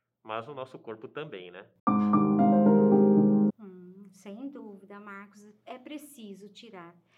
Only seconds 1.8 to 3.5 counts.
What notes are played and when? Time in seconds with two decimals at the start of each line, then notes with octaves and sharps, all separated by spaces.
1.87 G#2 D6
2.13 D#3 G3 D6
2.39 G#2 F5
2.52 C5
2.66 D#3 G3 A#4
2.78 G#4
2.92 G#2 G4
3.17 D#3 G3